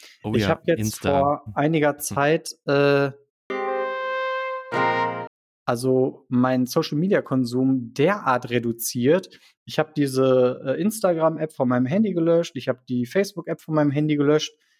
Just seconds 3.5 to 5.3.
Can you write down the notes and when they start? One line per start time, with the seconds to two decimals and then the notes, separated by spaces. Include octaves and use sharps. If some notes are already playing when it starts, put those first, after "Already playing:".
Already playing: G#3 C4 G4
3.68 C5
4.72 A#2 F3 G#3 C4 A#4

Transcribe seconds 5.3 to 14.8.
also meinen Social Media Konsum derart reduziert. Ich habe diese äh, Instagram App von meinem Handy gelöscht, ich habe die Facebook App von meinem Handy gelöscht.